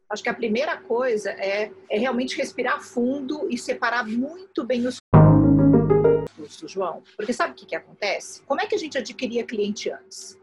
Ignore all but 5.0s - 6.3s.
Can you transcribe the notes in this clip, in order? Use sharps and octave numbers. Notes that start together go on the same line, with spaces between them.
G#1 G#2 D#3 A#3
C#4
C#4
C#4
A#3
G#4
A#4